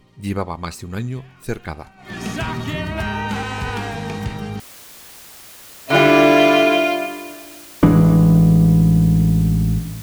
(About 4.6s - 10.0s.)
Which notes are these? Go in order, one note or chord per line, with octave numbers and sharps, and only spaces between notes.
D3 G3 D4 E4 F4
A1 E3 G#3 D4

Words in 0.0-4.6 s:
llevaba más de un año cercada.